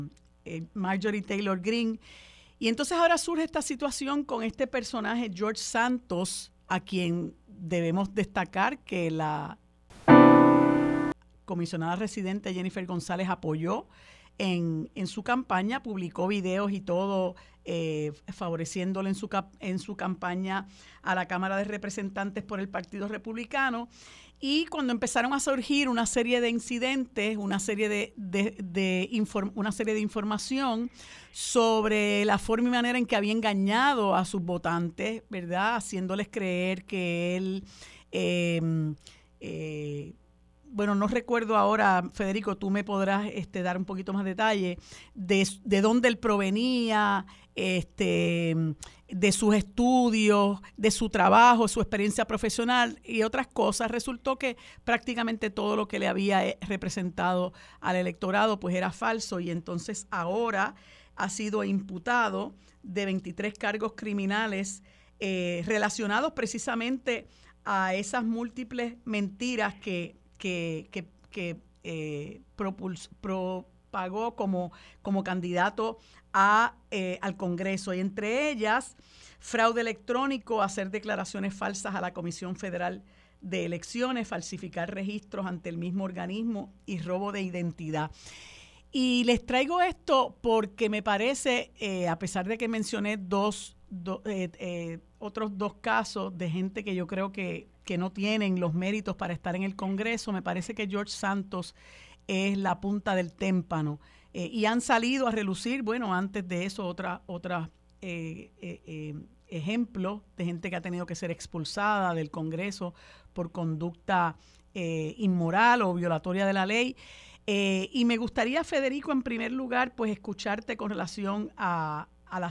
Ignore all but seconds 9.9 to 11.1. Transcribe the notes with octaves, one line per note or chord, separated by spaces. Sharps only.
C3 E3 B3 D4